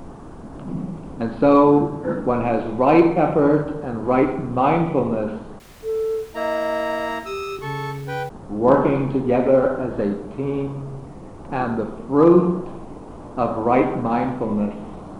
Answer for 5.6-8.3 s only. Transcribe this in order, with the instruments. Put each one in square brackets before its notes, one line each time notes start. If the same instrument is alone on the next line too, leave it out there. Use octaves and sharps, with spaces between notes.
[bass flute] A4
[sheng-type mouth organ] A#3 E4 A#5 [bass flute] D#5
[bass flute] G4 [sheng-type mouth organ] D#6 E6
[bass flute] C#3 [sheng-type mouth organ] A4 C#6
[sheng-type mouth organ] B4 G5